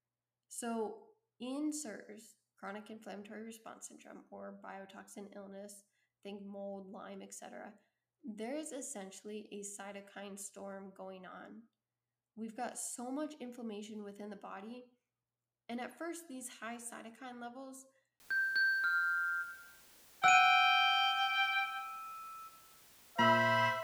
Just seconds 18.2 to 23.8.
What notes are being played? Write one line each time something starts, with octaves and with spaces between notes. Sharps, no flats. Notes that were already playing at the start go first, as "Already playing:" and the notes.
G6
G6
F6
F#5 G5 E6 D#7
A#2 C5 E5 B5